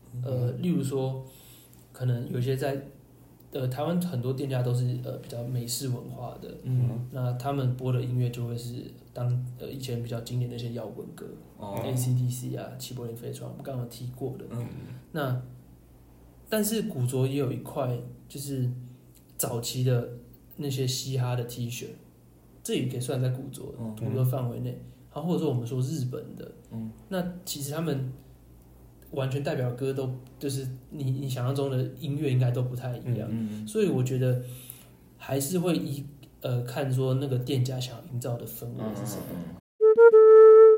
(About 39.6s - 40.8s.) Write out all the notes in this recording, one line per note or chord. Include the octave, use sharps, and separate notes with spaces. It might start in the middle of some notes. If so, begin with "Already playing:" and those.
A4
A#4
A4